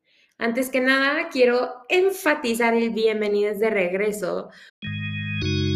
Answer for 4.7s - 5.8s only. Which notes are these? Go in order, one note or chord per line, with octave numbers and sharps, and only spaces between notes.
G#2 D#3 G#3
F#2 C#3 G#3 D#4 F#4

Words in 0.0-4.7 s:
Antes que nada, quiero enfatizar el bienvenidos de regreso